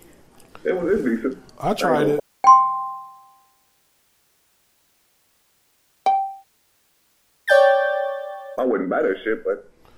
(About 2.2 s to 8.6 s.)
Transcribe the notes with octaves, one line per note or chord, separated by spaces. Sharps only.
G5 C6
G5
C#5 D5 G5 G6 A6